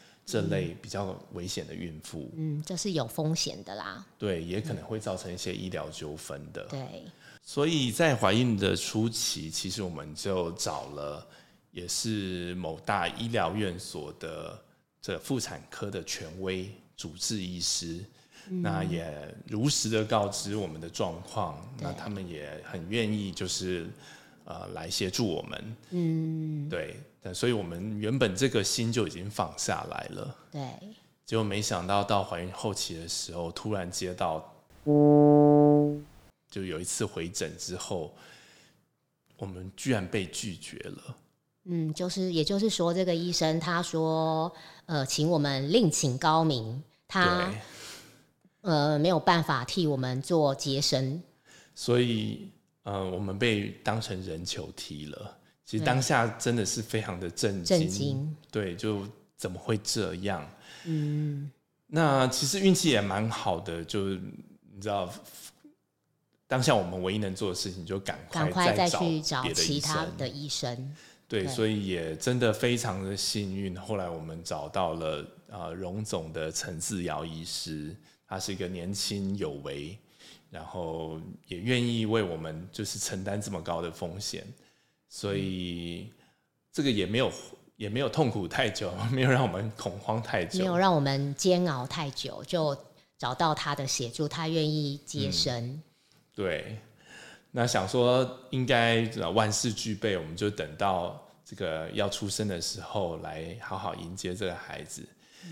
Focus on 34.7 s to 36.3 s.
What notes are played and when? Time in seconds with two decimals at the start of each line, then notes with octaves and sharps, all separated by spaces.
34.88 D3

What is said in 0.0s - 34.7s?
这类比较危险的孕妇。嗯，这是有风险的啦。对，也可能会造成一些医疗纠纷的。对，所以在怀孕的初期，其实我们就找了也是某大医疗院所的这妇产科的权威主治医师，那也如实的告知我们的状况，那他们也很愿意就是呃来协助我们，嗯，对，但所以我们原本这个心就已经放下来了，对，结果没想到到怀孕后期的时候，突然接到